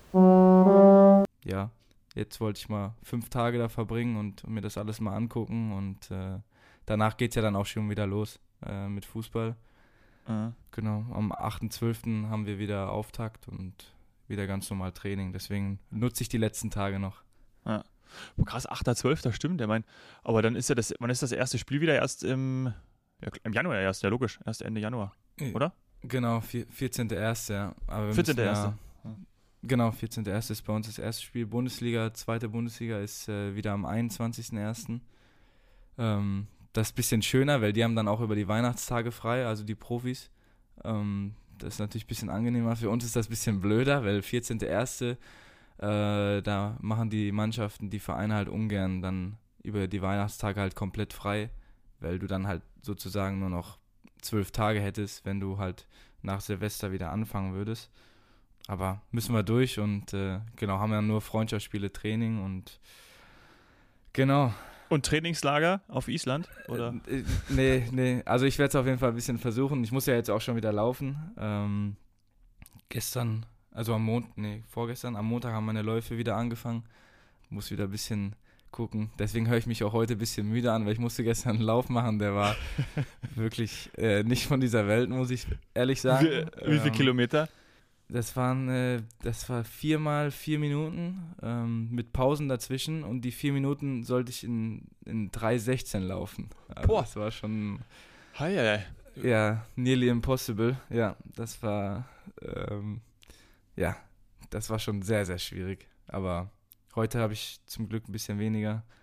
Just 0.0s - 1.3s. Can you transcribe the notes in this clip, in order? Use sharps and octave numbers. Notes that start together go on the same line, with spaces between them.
F#3
G3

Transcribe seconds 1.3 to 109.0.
ja, jetzt wollte ich mal fünf Tage da verbringen und mir das alles mal angucken und äh, danach geht es ja dann auch schon wieder los äh, mit Fußball. Mhm. Genau, am 8.12. haben wir wieder Auftakt und wieder ganz normal Training. Deswegen nutze ich die letzten Tage noch. Ja. Oh, krass, 8.12., stimmt. Der mein, aber dann ist ja das, wann ist das erste Spiel wieder erst im, ja, im Januar erst, ja logisch, erst Ende Januar, oder? Genau, 14.1. Ja. 14.1. Ja, genau, 14.1. ist bei uns das erste Spiel. Bundesliga, zweite Bundesliga ist äh, wieder am 21.1. Ähm, das ist ein bisschen schöner, weil die haben dann auch über die Weihnachtstage frei, also die Profis. Ähm, das ist natürlich ein bisschen angenehmer. Für uns ist das ein bisschen blöder, weil 14.1. Äh, da machen die Mannschaften, die Vereine halt ungern dann über die Weihnachtstage halt komplett frei, weil du dann halt sozusagen nur noch zwölf Tage hättest, wenn du halt nach Silvester wieder anfangen würdest. Aber müssen wir durch und äh, genau, haben ja nur Freundschaftsspiele, Training und genau, und Trainingslager auf Island? Oder? Äh, nee, nee. Also ich werde es auf jeden Fall ein bisschen versuchen. Ich muss ja jetzt auch schon wieder laufen. Ähm, gestern, also am Montag, nee, vorgestern, am Montag haben meine Läufe wieder angefangen. Muss wieder ein bisschen gucken. Deswegen höre ich mich auch heute ein bisschen müde an, weil ich musste gestern einen Lauf machen, der war wirklich äh, nicht von dieser Welt, muss ich ehrlich sagen. Wie, wie viele ähm, Kilometer? Das waren, äh, das war viermal vier Minuten ähm, mit Pausen dazwischen und die vier Minuten sollte ich in, in 3,16 laufen. Also Boah. Das war schon. Hi, hi. Ja, nearly impossible. Ja, das war, ähm, ja, das war schon sehr, sehr schwierig. Aber heute habe ich zum Glück ein bisschen weniger.